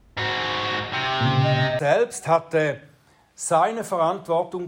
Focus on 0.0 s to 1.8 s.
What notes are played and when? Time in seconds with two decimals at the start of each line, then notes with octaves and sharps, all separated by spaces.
0.17 G#2 F#4
0.93 C3
1.21 A#2 C#3
1.44 D#5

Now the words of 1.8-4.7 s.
selbst hatte seine Verantwortung,